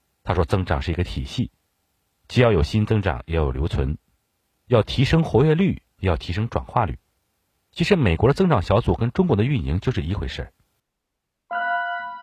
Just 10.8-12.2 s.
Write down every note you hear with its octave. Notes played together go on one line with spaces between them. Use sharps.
F5 B5 F6 F#6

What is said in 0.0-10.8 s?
他说，增长是一个体系，既要有新增长，也要有留存，要提升活跃率，也要提升转化率。其实，美国的增长小组跟中国的运营就是一回事